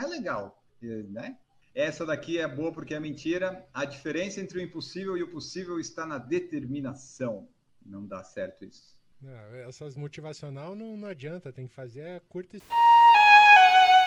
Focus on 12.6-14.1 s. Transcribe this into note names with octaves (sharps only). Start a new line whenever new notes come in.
A#5
G#5
F#5